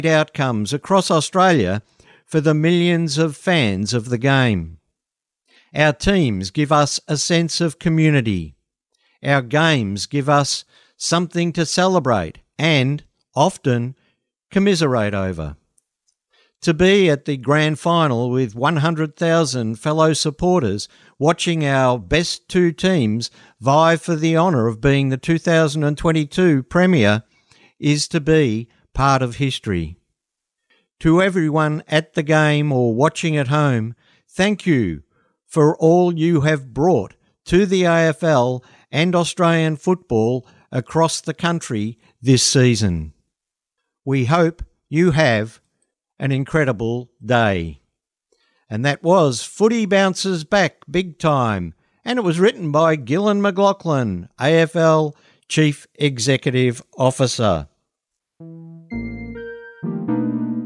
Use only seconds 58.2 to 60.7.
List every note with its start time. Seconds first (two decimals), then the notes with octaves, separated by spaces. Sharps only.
58.40 E3
58.90 A1 A2 A#3 C7
59.35 A#4 G6
59.82 D#3 F3 G3 A3 A#3 G4
60.08 B2 A3 A#3 D4 D#4 B4